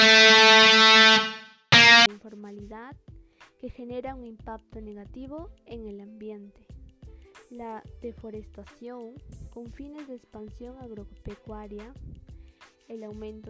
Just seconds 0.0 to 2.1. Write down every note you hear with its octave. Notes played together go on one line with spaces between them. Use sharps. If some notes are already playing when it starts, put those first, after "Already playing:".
Already playing: A3
A#3